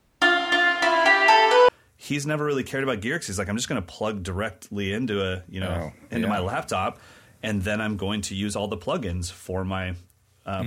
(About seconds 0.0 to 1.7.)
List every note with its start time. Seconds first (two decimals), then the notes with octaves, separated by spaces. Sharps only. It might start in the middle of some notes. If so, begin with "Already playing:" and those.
0.22 F4
0.52 F4
0.82 E4
1.06 G4
1.28 A4
1.51 B4